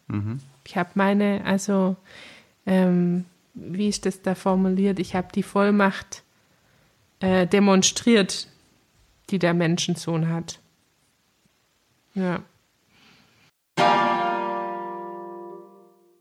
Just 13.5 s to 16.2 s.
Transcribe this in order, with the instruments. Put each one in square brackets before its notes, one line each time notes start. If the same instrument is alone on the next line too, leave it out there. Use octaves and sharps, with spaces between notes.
[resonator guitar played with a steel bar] F3 G3 A#3 D5 F5 G#5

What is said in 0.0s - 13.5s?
Mhm. Ich habe meine, also ähm, wie ist das da formuliert? Ich habe die Vollmacht äh, demonstriert, die der Menschensohn hat. Ja.